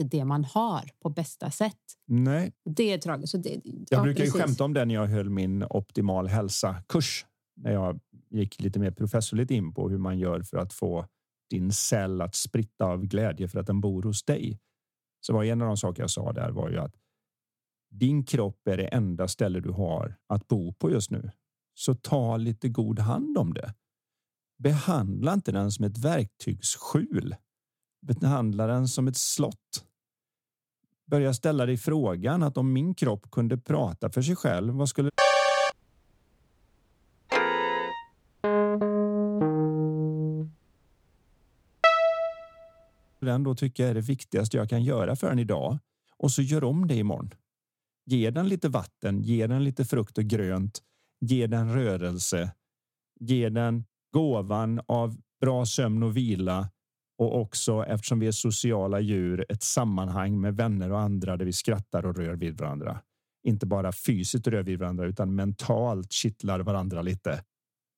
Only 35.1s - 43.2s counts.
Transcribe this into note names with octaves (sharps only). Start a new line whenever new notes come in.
C#5 D5 G5
F3 A#3 C4 G#4 A4 B4 A#5
G#3
G#3
D#3
E5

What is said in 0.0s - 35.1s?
det man har på bästa sätt. Nej. Det är tragiskt. Så det, jag ja, brukar ju skämta om det när jag höll min optimal hälsa-kurs. När jag gick lite mer professorligt in på hur man gör för att få din cell att spritta av glädje för att den bor hos dig. Så var en av de saker jag sa där var ju att din kropp är det enda ställe du har att bo på just nu. Så ta lite god hand om det. Behandla inte den som ett verktygsskjul. Behandla den som ett slott. Börja ställa dig frågan att om min kropp kunde prata för sig själv, vad skulle